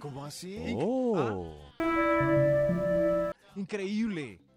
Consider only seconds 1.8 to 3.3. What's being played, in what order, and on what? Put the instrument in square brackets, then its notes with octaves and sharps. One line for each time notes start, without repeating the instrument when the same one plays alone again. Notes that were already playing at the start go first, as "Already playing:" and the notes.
Already playing: [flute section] E4
D5
[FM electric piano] C#3 [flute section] D5
[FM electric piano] C#3
[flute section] E4
[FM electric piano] F3 [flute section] D5
[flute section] E4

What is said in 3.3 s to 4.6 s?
increíble.